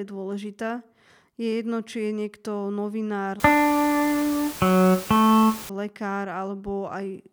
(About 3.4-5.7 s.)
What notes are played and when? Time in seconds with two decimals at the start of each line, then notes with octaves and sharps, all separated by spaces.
3.44 D4
4.62 F#3
5.11 A3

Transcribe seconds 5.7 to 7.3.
lekár alebo aj